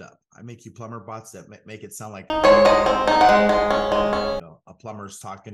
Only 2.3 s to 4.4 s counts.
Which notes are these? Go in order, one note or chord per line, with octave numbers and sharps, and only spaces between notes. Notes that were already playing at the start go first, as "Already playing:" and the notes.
Already playing: D#4
G#3 C#5
G#3 D#5
C4
D#4
F#5
G#3
G#3
C#4
G#3
C#4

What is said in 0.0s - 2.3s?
up. I make you plumber bots that make it sound like